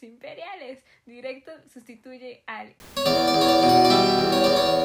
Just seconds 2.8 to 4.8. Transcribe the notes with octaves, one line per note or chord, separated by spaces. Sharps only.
C#5
E2 D5
D5
E2
C#5
D5
B2
F#5
D5
G3 E5
E2
C#5
E2 D5
C#5